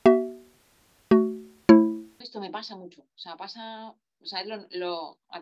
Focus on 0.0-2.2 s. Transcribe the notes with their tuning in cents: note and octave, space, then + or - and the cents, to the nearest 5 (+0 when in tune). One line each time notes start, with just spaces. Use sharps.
B3 -40 F#4 +35 E5 +0
A3 +0 F#4 +15
A3 +0 E4 +0 C5 +45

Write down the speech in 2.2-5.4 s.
Esto me pasa mucho. O sea, pasa, o sea, lo,